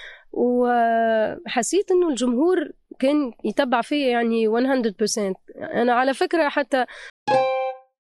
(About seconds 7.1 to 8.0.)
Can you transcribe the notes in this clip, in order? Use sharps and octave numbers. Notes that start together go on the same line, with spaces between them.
C5 G5 G#5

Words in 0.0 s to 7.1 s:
وحسيت إنه الجمهور كان يتبع فيا يعني 100% أنا على فكرة حتى